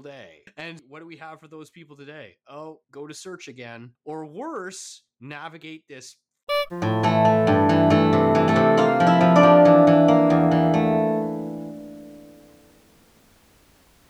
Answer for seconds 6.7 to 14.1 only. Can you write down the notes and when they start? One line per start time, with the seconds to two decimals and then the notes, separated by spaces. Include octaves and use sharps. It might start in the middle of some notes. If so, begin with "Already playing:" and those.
Already playing: F3 F4
6.82 A2
7.03 E3 A3 A4
7.25 A3
7.47 G2
7.69 E3
7.90 E3 A3 A4
8.13 C3
8.35 E3
8.48 A3 A4
8.56 C3
8.77 A#3 F4 F5
9.00 F3
9.07 E4 E5
9.21 F3
9.35 D4 D5
9.43 F3
9.65 E3
9.87 E3
10.08 A#3
10.30 E2
10.51 E3
10.74 A3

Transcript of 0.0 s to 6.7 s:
day. And what do we have for those people today? Oh go to search again. Or worse navigate this